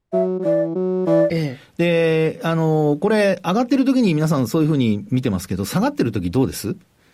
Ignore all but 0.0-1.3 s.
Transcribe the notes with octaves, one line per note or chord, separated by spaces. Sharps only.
F#3 E5
F#3
E3 D5
F#3
E3 D5